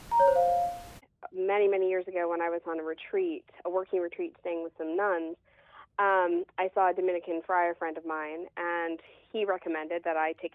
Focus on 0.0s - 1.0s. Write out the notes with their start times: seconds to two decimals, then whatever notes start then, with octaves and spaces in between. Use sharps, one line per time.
0.11 A#5
0.20 C#5
0.28 C5
0.36 F5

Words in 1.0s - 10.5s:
many many years ago when I was on a retreat, a working retreat, staying with some nuns. Um, I saw a Dominican friar friend of mine, and he recommended that I take